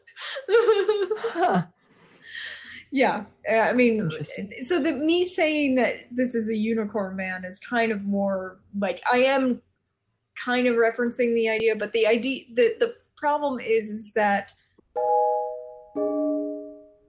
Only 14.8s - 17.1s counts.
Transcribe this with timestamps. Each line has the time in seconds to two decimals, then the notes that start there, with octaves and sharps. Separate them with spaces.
14.96 B4 D#5 G#5
15.95 D4 G#4 D#5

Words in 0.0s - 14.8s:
huh. Yeah, I mean, so the me saying that this is a unicorn man is kind of more like I am kind of referencing the idea, but the idea the the problem is, that